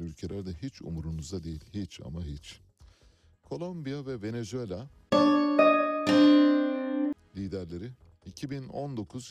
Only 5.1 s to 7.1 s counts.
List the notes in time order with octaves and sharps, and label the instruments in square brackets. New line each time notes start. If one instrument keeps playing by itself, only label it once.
[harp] D4 [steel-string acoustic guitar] C#5
[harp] D#5
[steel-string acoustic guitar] C4 D4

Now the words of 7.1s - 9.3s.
liderleri 2019